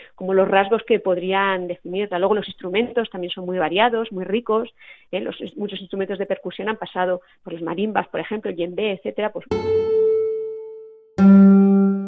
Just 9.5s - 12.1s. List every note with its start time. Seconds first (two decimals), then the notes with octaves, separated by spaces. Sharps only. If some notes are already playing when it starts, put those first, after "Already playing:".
9.51 A4
11.18 G3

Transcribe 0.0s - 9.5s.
como los rasgos que podrían definirla. Luego los instrumentos también son muy variados, muy ricos. ¿eh? Los, muchos instrumentos de percusión han pasado por los marimbas, por ejemplo, yembe, etcétera, pues